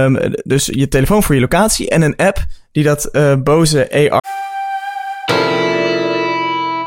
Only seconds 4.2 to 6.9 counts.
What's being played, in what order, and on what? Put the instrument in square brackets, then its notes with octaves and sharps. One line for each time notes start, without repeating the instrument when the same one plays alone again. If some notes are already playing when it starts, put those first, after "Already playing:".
[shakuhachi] G5
[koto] C3 F3 C#4 [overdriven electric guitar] E4 [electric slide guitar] F4 A4 A#4 [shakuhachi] D5